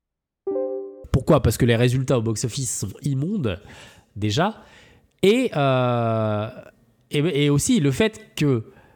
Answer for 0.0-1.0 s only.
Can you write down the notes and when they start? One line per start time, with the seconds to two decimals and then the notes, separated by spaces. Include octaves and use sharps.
0.47 G4
0.51 D4
0.55 C5